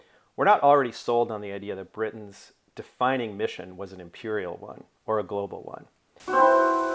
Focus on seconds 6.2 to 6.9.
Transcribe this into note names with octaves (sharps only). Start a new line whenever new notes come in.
F#4
C4
E4